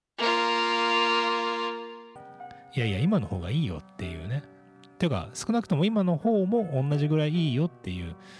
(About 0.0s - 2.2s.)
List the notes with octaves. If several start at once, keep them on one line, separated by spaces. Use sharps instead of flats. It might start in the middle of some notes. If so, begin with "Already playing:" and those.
A#3 F4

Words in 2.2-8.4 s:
いやいや、今の方がいいよっていうね。ていうか、少なくとも今の方も同じぐらいいいよっていう、